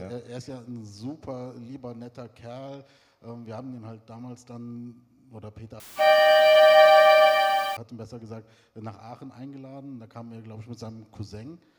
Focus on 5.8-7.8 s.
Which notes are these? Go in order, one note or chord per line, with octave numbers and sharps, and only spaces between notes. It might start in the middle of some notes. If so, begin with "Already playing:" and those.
D5 D#5 G5